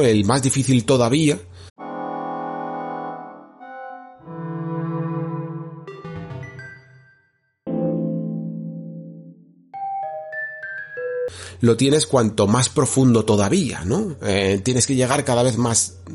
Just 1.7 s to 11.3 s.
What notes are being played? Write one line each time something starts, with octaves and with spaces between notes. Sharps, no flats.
E3 G#3 B3 C4 D4 C#6
C4 F#5
D3 E3
G4
E3
G2
C3
B6
G6
E3 F3 A3 C4 D4
G5
D#5
A6
G6
G#6
B4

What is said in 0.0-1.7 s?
El más difícil todavía,